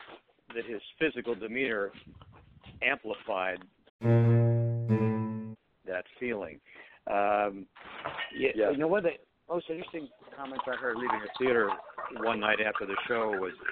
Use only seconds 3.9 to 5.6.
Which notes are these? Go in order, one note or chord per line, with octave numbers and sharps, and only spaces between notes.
A#2
A2